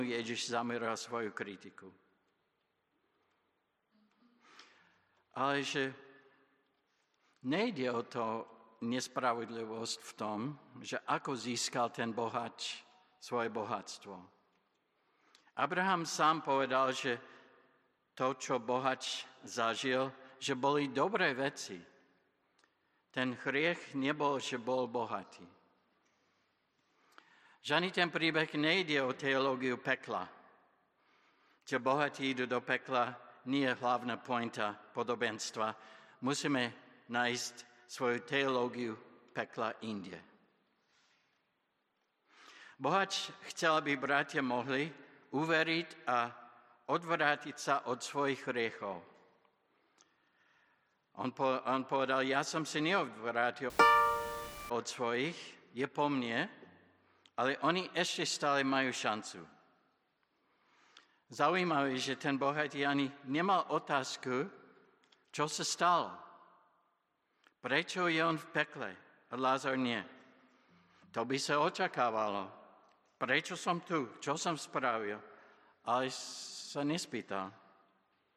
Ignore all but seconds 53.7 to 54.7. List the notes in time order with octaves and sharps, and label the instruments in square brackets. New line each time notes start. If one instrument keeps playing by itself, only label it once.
[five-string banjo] A#4 [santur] D5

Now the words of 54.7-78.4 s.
od svojich, je po mne, ale oni ešte stále majú šancu. Zaujímavé, že ten bohatý ani nemal otázku, čo sa stalo. Prečo je on v pekle a Lázar nie? To by sa očakávalo. Prečo som tu? Čo som spravil? Ale sa nespýtal.